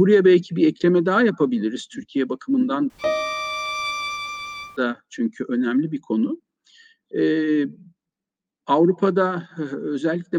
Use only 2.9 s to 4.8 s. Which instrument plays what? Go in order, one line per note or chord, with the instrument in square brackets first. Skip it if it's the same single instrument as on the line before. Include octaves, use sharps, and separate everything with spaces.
[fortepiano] D#5 [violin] D6